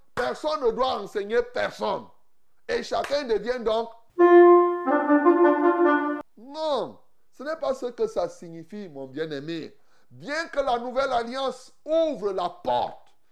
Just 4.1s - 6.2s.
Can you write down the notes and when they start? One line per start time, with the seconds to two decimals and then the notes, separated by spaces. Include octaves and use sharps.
4.19 F4
4.87 C4
4.91 D4
5.08 D4
5.25 F4
5.43 D4
5.62 F4
5.85 D4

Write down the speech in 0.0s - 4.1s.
personne ne doit enseigner personne. Et chacun devient donc...